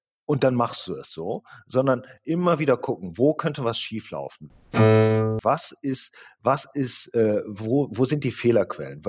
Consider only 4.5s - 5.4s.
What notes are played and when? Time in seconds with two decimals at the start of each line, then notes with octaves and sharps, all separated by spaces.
4.73 A2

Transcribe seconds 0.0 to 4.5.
und dann machst du es so, sondern immer wieder gucken, wo könnte was schieflaufen?